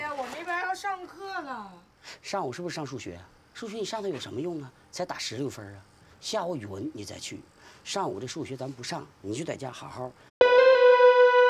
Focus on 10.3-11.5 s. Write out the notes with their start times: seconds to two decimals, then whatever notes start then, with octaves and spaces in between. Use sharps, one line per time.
10.41 B4
10.58 C5
10.75 B4